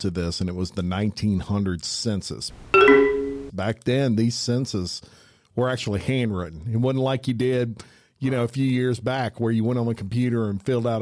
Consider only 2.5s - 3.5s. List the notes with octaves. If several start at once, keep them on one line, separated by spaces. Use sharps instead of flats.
G4
G#4
C#4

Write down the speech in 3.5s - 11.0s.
Back then, these census were actually handwritten. It wasn't like you did you know, a few years back where you went on the computer and filled out